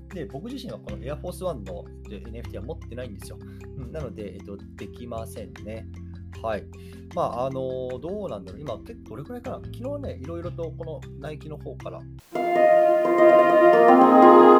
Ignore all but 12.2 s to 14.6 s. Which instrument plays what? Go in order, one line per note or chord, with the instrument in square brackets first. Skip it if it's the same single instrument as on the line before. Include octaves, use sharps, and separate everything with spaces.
[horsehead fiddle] F4 [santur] F5
[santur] D#5
C5
[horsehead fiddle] F4 [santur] D#5
[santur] D#5
F5
D#5
[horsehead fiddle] F4
[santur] A#3
C4
[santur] D#4 [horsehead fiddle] G#4
[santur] F4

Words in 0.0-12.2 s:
で、僕自身はこの Air Force One の NFT は持ってないんですよ。うん、なので、えっと、できませんね。はい。まあ、あのどうなんだろう。今、結構どれくらいかな。昨日ね、いろいろとこのナイキの方から、